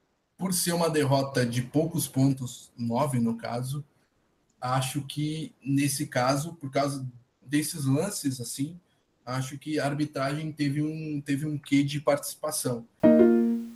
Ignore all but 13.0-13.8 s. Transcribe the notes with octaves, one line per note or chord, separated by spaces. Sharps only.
A#3 D#4
F4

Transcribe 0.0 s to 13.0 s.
por ser uma derrota de poucos pontos, nove no caso, acho que nesse caso, por causa desses lances assim, acho que a arbitragem teve um, teve um quê de participação.